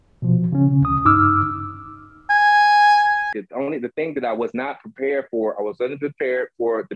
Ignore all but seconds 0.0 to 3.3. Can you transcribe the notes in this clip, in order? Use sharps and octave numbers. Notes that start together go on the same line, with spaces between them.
B2 F3
C#3 C#4
D2 D#6
G2 D#4 D6 E6 F6
G#5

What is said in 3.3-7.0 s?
The only the thing that I was not prepared for, I wasn't prepared for the